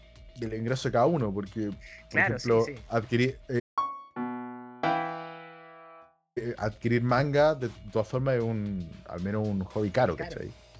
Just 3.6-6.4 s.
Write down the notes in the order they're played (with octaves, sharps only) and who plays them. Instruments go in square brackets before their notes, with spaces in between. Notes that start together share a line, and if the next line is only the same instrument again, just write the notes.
[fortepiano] C#6
B2
E3 E4 F5 G5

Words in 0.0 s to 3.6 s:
del ingreso de cada uno, porque, por Claro, ejemplo, sí. Adquirir,